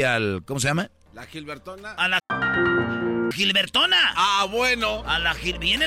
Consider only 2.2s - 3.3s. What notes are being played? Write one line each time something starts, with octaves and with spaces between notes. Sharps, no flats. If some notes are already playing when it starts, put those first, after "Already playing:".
C2 D6 G6
F6 A#6
C3 F3 F6 A#6
F6 A#6
A#2
F3 A#3